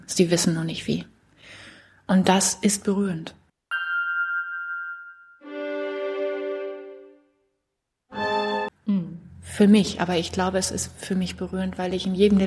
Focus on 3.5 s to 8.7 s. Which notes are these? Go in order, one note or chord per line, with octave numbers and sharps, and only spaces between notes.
F6 G6
D4 G4 C5 D5
G#3 C4 A5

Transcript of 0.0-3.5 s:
Sie wissen nur nicht wie. Und das ist berührend.